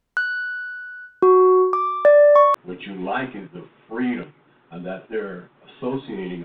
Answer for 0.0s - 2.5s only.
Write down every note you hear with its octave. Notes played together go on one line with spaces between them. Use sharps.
F#6
F#4
D6
D5
C#6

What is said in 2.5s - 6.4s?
What you like is the freedom and that they're associating